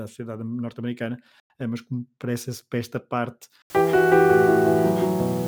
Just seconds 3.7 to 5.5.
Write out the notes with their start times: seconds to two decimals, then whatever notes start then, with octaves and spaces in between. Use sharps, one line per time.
3.75 E3 G4
3.93 E3 F#4
4.12 E3 G4
4.29 A2 F#4
4.48 A2
4.66 E3
4.84 F#3
5.02 F#3
5.20 B2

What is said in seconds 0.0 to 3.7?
a sociedade norte-americana, é, mas como para, essa, para esta parte,